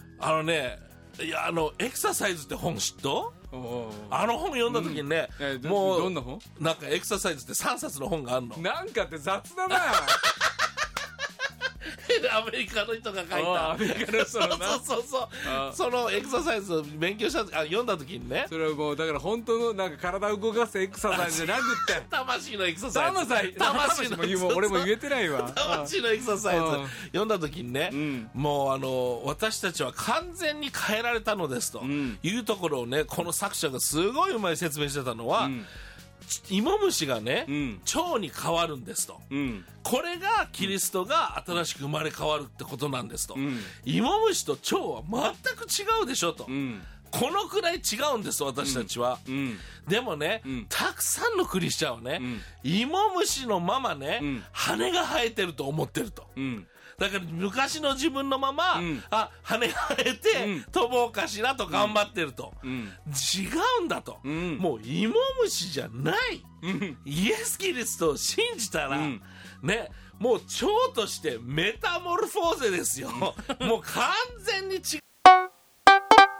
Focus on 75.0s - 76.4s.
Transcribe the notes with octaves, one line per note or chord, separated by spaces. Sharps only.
F#4
G4
A4
G4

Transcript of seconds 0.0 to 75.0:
あのね、いや、あの、エクササイズって本知っとあの本読んだ時にね、もう、どんな本？なんかエクササイズって3冊の本があるの。なんかって雑だな。アメリカの人が書いた。あアメリカの人のな。そうそうそうあそのエクササイズを勉強した、あ読んだ時にね、それはもう、だから本当のなんか体を動かすエクササイズじゃなくって。魂のエクササイズ。魂。魂のも言うもう俺も言えてないわ。魂のエクササイズ。うん読んだ時にね、ん。もうあの私たちは完全に変えられたのですとん。いうところをねこの作者がすごいうまい説明してたのは、ん芋虫がね、うん蝶に変わるんですと。うん。これがキリストが新しく生まれ変わるってことなんですと。ん芋虫と蝶は全く違うでしょと。うん。このくらい違うんです、私たちは。うん。でもね、んたくさんのクリスチャンはね、ん芋虫のままね、ん羽が生えてると思ってると。うん。だから昔の自分のまま、ん。あ、羽が生えて、うん。飛ぼうかしらと頑張ってると。ん。違うんだと、ん。もう芋虫じゃない。イエス・キリストを信じたら、ん。ね、もう蝶としてメタモルフォーゼですよ。もう完全に違う